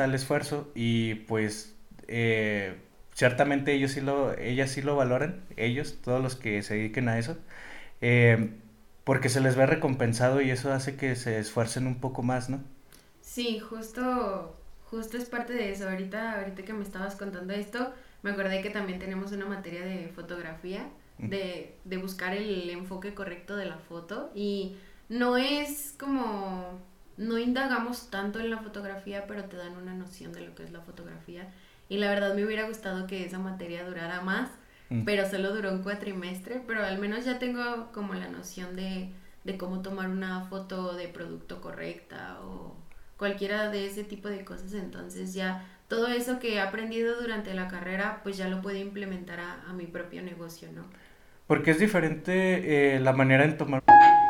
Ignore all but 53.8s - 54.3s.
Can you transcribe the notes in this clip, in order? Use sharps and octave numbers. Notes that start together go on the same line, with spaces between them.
G#5